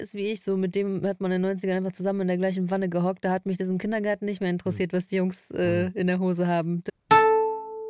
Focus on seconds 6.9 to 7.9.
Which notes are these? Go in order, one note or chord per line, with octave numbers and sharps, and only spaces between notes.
A4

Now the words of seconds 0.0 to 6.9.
ist wie ich. So mit dem hat man in den 90ern einfach zusammen in der gleichen Wanne gehockt. Da hat mich das im Kindergarten nicht mehr interessiert, was die Jungs äh, in der Hose haben.